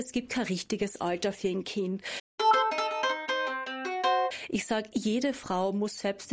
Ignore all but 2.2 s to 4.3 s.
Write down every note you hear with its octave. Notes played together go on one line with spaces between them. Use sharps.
A4
A4 C5
D#4
A4
A4
C5
D#4
D#4 C5
C4
C4
F#4
F#4 C5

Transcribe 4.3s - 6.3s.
Ich sage, jede Frau muss selbst